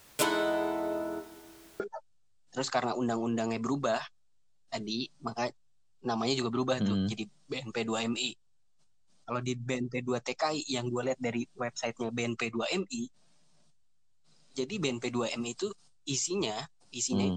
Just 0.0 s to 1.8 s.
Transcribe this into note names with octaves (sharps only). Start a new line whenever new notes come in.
E2 G#3 D#4 E4 A4 F#5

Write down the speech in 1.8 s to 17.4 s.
terus karena undang-undangnya berubah tadi maka namanya juga berubah tuh Hmm. jadi BNP 2 MI kalau di BNP 2 TKI yang gue lihat dari websitenya BNP 2 MI jadi BNP 2 MI itu isinya isinya Hmm.